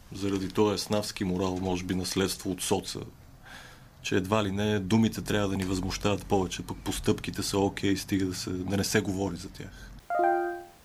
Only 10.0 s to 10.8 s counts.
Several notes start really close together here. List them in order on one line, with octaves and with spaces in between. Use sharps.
F5 D#5 F4 G5